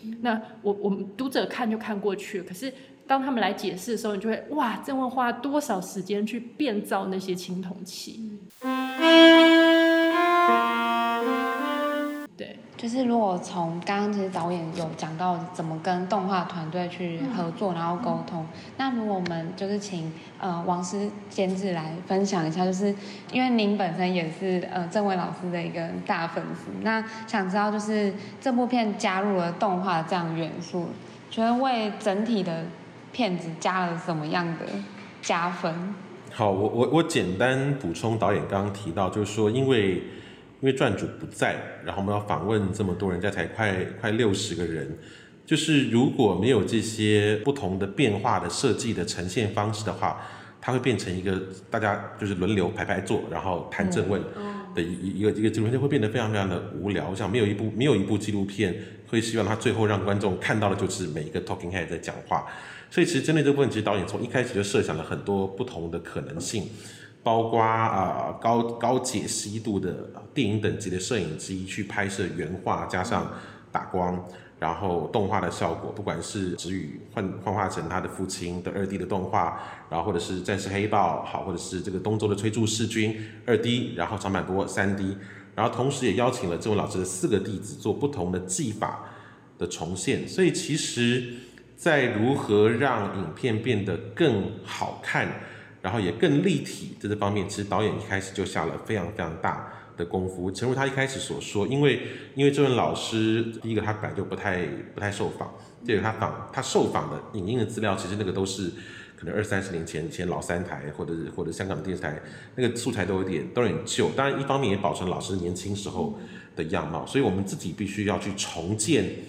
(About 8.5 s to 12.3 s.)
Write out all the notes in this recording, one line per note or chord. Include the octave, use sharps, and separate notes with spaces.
C4
E4
E4
F4
A#3
C4
D4